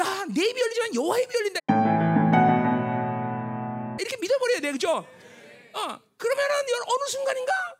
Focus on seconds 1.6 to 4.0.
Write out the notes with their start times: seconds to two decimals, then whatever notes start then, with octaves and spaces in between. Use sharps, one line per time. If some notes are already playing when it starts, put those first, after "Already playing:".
1.69 A2 G5
1.85 E3
2.00 E3
2.16 A2
2.32 B2 F#5
2.48 B2
2.64 B2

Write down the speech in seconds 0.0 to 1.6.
내 입이 열리지만 여호와의 입이 열린다.